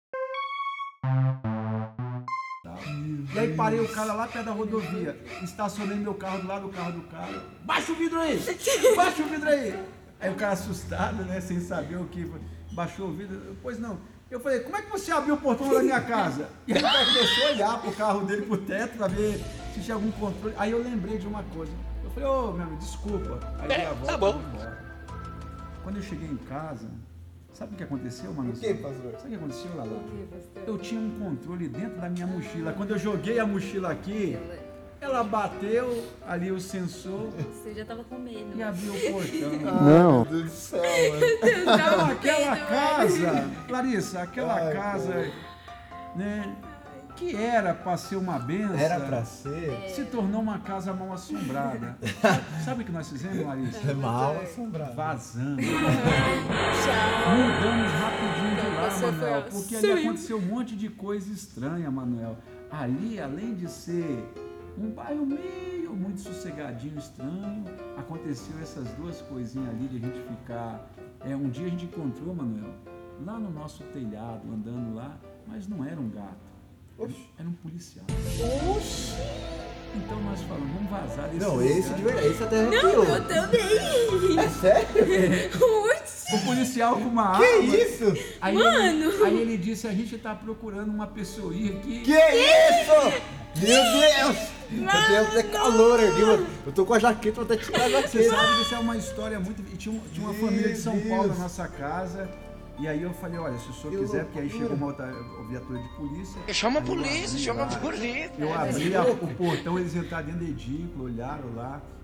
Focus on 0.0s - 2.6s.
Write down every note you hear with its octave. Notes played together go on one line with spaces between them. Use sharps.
C5
C#6
C3
A2
B2
C6